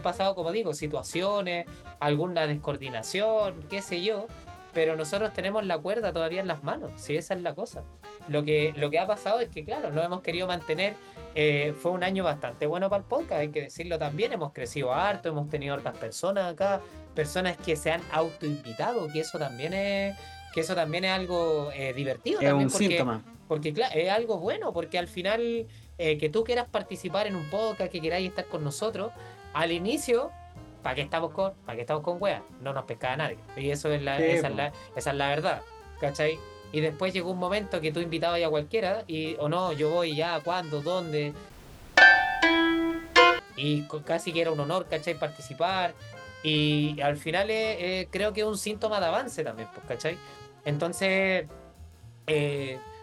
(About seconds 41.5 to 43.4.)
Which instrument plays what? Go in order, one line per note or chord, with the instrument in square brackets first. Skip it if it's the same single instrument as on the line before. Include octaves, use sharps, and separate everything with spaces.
[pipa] F#5 G5 [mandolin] A5
[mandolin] E4
F4 B4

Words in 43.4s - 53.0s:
Y casi que era un honor, ¿cachai? Participar. Y al final eh, creo que es un síntoma de avance también, pues, ¿cachai? Entonces, eh,